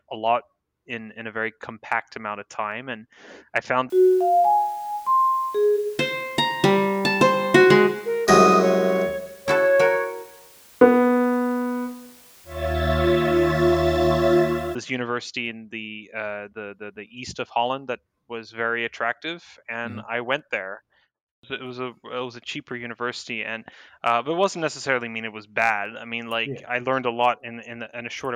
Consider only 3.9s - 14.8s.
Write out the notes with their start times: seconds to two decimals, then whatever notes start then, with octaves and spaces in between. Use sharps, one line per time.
3.92 F#4
4.21 F5
4.44 G#5
5.06 C6
5.54 G#4
5.99 C5
6.38 A#5
6.64 G3
7.05 A5
7.21 C5
7.54 F#4
7.70 G#3
8.06 A#4
8.28 C2 F#2 G#3 D#6
8.62 C#5
9.48 E4 F#4 A4 C#5
9.79 F#4 A#4
10.81 B3
12.43 D#2 F4 C#5 E5 A6